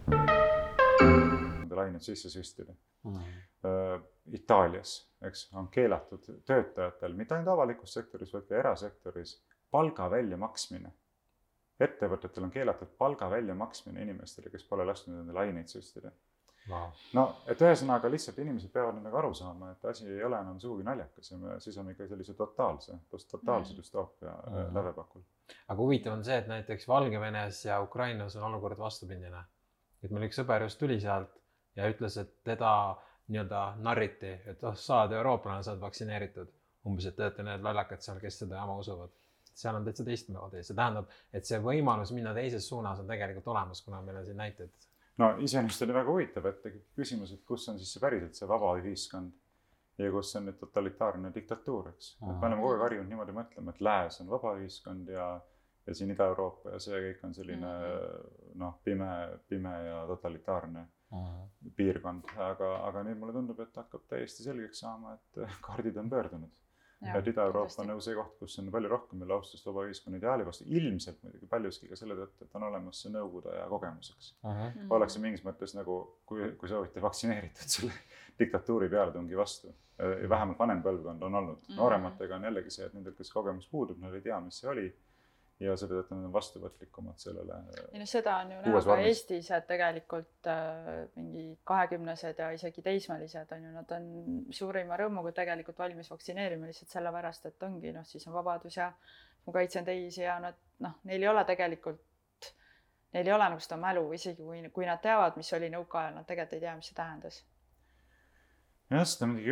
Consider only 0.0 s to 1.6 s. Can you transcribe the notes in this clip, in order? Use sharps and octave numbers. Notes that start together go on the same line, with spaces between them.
D2 A4
D#5
C5
E2 C4 G4 E6 C#7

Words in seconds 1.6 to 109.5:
endale aineid sisse süstida mm. -hmm. Itaalias, eks, on keelatud töötajatel, mitte ainult avalikus sektoris, vaid ka erasektoris, palga väljamaksmine ettevõtetel on keelatud palga väljamaksmine inimestele, kes pole lasknud endale aineid süstida wow.. no, et ühesõnaga lihtsalt inimesed peavad nagu aru saama, et asi ei ole enam sugugi naljakas ja me seisame ikka sellise totaalse, totaalse mm. düstoopia mm -hmm. lävepakul. aga huvitav on see, et näiteks Valgevenes ja Ukrainas on olukord vastupidine. Et meil üks sõber just tuli sealt ja ütles, et teda nii-öelda narriti, et oh, sa oled eurooplane, sa oled vaktsineeritud. umbes, et te olete need lollakad seal, kes seda jama usuvad seal on täitsa teistmoodi, see tähendab, et see võimalus minna teises suunas on tegelikult olemas, kuna meil on siin näiteid no iseenesest oli väga huvitav, et küsimus, et kus on siis see päriselt see vaba ühiskond ja kus on nüüd totalitaarne diktatuur, eks. me oleme kogu aeg harjunud niimoodi mõtlema, et lääs on vaba ühiskond ja, ja siin Ida-Euroopa ja see kõik on selline mm -hmm. noh, pime, pime ja totalitaarne mm -hmm. piirkond, aga, aga nüüd mulle tundub, et hakkab täiesti selgeks saama, et kaardid on pöördunud et Ida-Euroopa on nagu see koht, kus on palju rohkem veel austust vaba ühiskonna ideaali vastu, ilmselt muidugi paljuski ka selle tõttu, et on olemas see nõukogude aja kogemus, eks. -huh. Mhm. ollakse mingis mõttes nagu, kui, kui soovite, vaktsineeritud selle diktatuuri pealetungi vastu. vähemalt vanem põlvkond on olnud uh, -huh. noorematega on jällegi see, et nendel, kes kogemus puudub, nad ei tea, mis see oli ja selle tõttu nad on vastuvõtlikumad sellele. ei noh, seda on ju näha ka Eestis, et tegelikult äh, mingi kahekümnesed ja isegi teismelised on ju, nad on suurima rõõmuga tegelikult valmis vaktsineerima lihtsalt sellepärast, et ongi noh, siis on vabadus ja ma kaitsen teisi ja nad noh, neil ei ole tegelikult, neil ei ole nagu seda mälu, isegi kui, kui nad teavad, mis oli nõukaajal, nad tegelikult ei tea, mis see tähendas jah, seda on muidugi